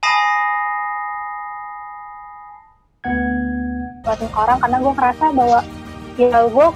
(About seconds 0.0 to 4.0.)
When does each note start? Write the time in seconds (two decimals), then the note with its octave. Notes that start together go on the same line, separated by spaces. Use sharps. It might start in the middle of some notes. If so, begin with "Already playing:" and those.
0.03 G#5 A5 B5 D#6 A#6 C7
3.04 D2 B3 F#5 G#6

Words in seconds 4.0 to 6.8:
ngeliat muka orang karena gue ngerasa bahwa ya gue